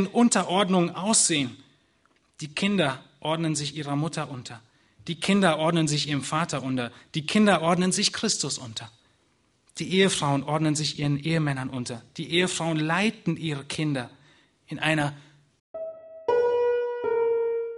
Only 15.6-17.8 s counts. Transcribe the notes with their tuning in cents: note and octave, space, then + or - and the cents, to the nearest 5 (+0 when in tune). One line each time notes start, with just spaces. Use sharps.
E5 -35
B4 -40
A#4 -15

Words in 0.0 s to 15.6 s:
Unterordnungen aussehen. Die Kinder ordnen sich ihrer Mutter unter. Die Kinder ordnen sich ihrem Vater unter. Die Kinder ordnen sich Christus unter. Die Ehefrauen ordnen sich ihren Ehemännern unter. Die Ehefrauen leiten ihre Kinder in einer